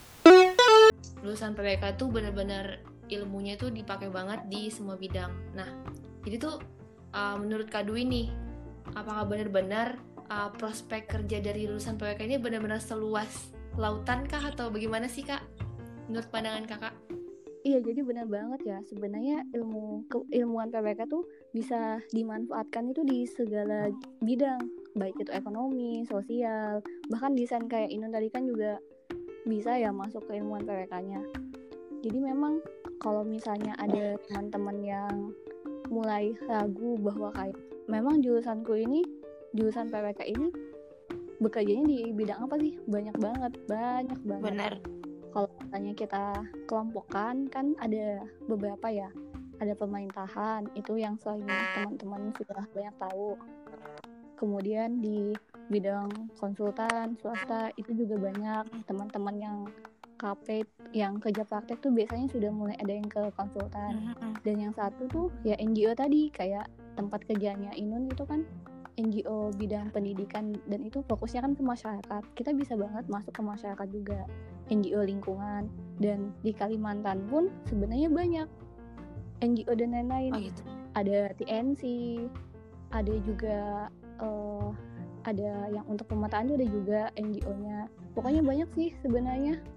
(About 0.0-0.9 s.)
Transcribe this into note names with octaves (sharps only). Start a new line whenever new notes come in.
E4
F#4
B4
A4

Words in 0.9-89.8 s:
lulusan PWK itu benar-benar ilmunya itu dipakai banget di semua bidang. Nah, jadi tuh uh, menurut Kak Dwi nih, apakah benar-benar uh, prospek kerja dari lulusan PWK ini benar-benar seluas lautan kah atau bagaimana sih Kak? Menurut pandangan Kakak? Iya, jadi benar banget ya. Sebenarnya ilmu keilmuan PWK tuh bisa dimanfaatkan itu di segala bidang, baik itu ekonomi, sosial, bahkan desain kayak Inun tadi kan juga bisa ya masuk ke ilmuwan PWK-nya. Jadi memang kalau misalnya ada teman-teman yang mulai ragu bahwa kayak memang jurusanku ini jurusan PWK ini bekerjanya di bidang apa sih? Banyak banget banyak banget. Benar. Kalau misalnya kita kelompokkan kan ada beberapa ya. Ada pemerintahan itu yang soalnya teman-teman sudah banyak tahu kemudian di bidang konsultan swasta itu juga banyak. Teman-teman yang KP yang kerja praktek tuh biasanya sudah mulai ada yang ke konsultan. Dan yang satu tuh ya NGO tadi kayak tempat kerjanya Inun itu kan NGO bidang pendidikan dan itu fokusnya kan ke masyarakat. Kita bisa banget masuk ke masyarakat juga NGO lingkungan. Dan di Kalimantan pun sebenarnya banyak NGO dan lain-lain. Oh, gitu. ada TNC ada juga uh, ada yang untuk pemetaan ada juga NGO-nya pokoknya banyak sih sebenarnya.